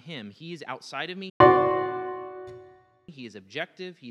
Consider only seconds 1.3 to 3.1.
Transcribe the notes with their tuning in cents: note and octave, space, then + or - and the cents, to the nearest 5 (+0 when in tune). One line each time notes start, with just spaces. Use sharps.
F#4 +0 D5 -10 C6 +5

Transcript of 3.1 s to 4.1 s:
he is objective he